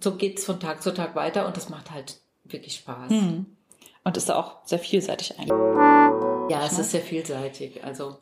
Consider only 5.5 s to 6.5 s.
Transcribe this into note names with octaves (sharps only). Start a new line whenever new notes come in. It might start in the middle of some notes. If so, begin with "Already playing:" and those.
Already playing: A2 F#3
B3 D4
B3